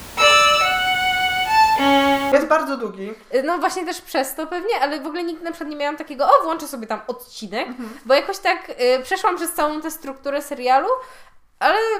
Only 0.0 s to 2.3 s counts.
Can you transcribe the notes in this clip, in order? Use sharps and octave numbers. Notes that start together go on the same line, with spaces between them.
D5 E6
F#5
A5
C#4